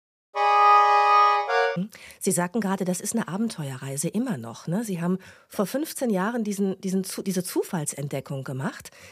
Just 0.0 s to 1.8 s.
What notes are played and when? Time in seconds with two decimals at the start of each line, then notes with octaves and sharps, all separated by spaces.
0.35 G#4 D5 D#5 B5 C#6 D#6
1.48 A#4 C#5 F5 F#5 D6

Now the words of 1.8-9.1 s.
Sie sagten gerade, das ist eine Abenteuerreise immer noch. Ne? Sie haben vor 15 Jahren diesen, diesen, diese Zufallsentdeckung gemacht.